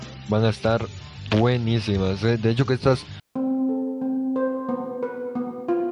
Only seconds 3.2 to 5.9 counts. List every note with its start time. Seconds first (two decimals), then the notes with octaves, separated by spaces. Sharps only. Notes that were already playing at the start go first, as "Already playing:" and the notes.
3.36 C4
3.69 A4
4.02 C4
4.36 C5
4.69 B3
5.03 B4
5.35 B3
5.68 F4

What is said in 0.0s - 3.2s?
van a estar buenísimas. eh. De hecho que estas